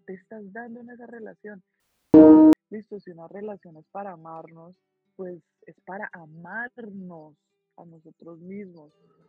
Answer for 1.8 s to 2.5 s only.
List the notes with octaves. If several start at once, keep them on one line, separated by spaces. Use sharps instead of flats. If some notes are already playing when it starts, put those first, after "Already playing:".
D#4 A#4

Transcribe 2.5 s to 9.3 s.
Listo, si una relación es para amarnos, pues es para amarnos a nosotros mismos,